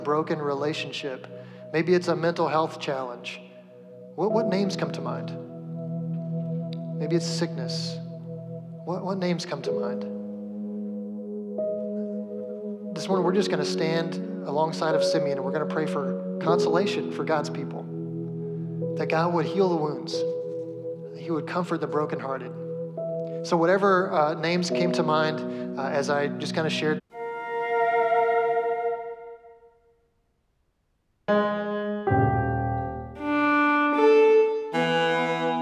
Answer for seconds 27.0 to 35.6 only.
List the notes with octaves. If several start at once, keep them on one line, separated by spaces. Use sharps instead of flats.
A#4 F5
G#3
D#1 G4
D4
A4
E3 B3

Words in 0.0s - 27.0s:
broken relationship. Maybe it's a mental health challenge. What, what names come to mind? Maybe it's sickness. What, what names come to mind? This morning, we're just going to stand alongside of Simeon and we're going to pray for consolation for God's people. That God would heal the wounds, He would comfort the brokenhearted. So, whatever uh, names came to mind uh, as I just kind of shared